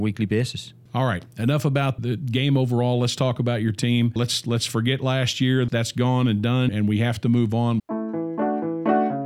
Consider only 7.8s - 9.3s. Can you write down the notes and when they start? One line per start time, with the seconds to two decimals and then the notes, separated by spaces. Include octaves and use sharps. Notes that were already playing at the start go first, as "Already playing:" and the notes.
7.89 A3 E4
8.13 E3
8.38 A3 D4 F#4
8.62 E3
8.85 A3 D4 F#4
9.10 C#3